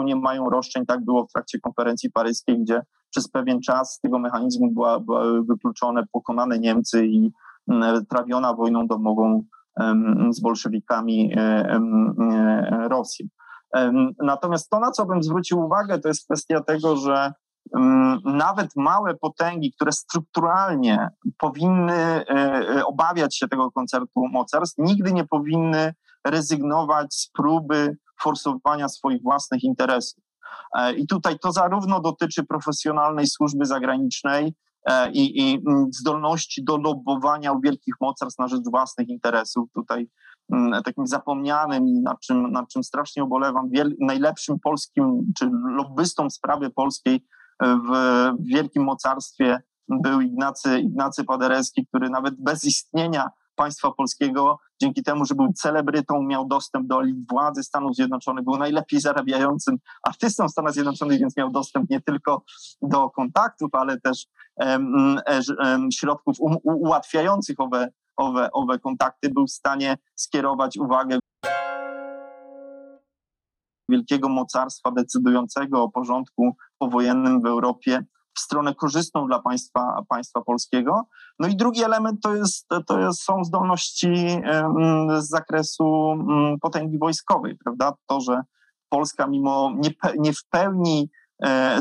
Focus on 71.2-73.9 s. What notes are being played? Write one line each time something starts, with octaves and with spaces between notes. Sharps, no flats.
C#4 C5 C#5 F5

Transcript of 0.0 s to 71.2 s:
nie mają roszczeń. Tak było w trakcie konferencji paryskiej, gdzie przez pewien czas z tego mechanizmu była, były wykluczone pokonane Niemcy i mm, trawiona wojną domową z bolszewikami e, e, Rosji. Natomiast to, na co bym zwrócił uwagę, to jest kwestia tego, że mm, nawet małe potęgi, które strukturalnie powinny obawiać się tego koncertu mocarstw, nigdy nie powinny rezygnować z próby forsowania swoich własnych interesów. E, I tutaj to zarówno dotyczy profesjonalnej służby zagranicznej e, i, i mm, zdolności do lobowania u wielkich mocarstw na rzecz własnych interesów. Tutaj mm, takim zapomnianym i nad czym, nad czym strasznie ubolewam, wiel, najlepszym polskim, czy lobbystą sprawy polskiej e, w wielkim mocarstwie był Ignacy, Ignacy Paderewski, który nawet bez istnienia państwa polskiego, dzięki temu, że był celebrytą, miał dostęp do elit władzy Stanów Zjednoczonych, był najlepiej zarabiającym artystą Stanów Zjednoczonych, więc miał dostęp nie tylko do kontaktów, ale też um, um, środków um, ułatwiających owe, owe, owe kontakty, był w stanie skierować uwagę